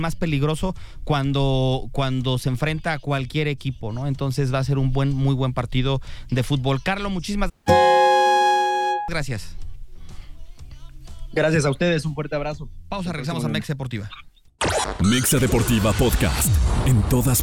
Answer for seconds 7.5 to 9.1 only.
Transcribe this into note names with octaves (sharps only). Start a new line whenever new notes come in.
F#4 C5 G#5